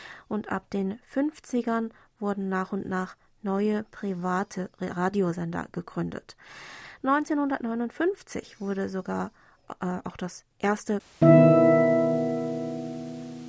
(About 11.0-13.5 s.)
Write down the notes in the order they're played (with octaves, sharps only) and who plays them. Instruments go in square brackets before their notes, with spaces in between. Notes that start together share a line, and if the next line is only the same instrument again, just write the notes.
[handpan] D#3 B3 E4 E5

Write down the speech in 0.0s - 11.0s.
und ab den 50ern wurden nach und nach neue private Radiosender gegründet. 1959 wurde sogar äh, auch das erste